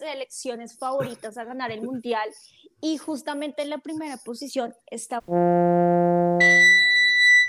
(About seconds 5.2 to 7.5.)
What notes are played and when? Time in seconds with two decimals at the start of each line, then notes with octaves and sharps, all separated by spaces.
5.31 F3
6.40 B6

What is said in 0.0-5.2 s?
selecciones favoritas a ganar el mundial y justamente en la primera posición está